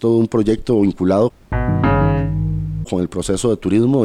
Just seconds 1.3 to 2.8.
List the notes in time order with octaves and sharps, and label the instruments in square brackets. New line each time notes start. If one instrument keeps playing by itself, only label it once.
[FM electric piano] G#1 [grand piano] B2
[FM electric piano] G2 D#3
[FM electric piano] G#1 [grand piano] C#3
[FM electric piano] D#3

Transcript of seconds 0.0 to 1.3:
todo un proyecto vinculado